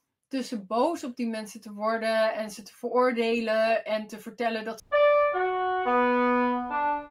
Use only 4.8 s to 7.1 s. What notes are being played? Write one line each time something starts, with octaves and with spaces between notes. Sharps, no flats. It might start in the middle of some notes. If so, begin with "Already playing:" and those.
D5
F#4
B3
D4